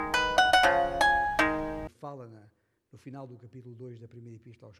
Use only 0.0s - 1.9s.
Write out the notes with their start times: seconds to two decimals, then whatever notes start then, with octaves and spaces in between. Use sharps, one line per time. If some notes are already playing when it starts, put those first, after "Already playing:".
Already playing: D#3 G#3
0.14 B4
0.38 F#5
0.53 F#5
0.63 C#3 F3
1.01 G#5
1.39 D#3 G#3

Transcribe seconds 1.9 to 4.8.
fala na, no final do capítulo 2 da primeira epístola aos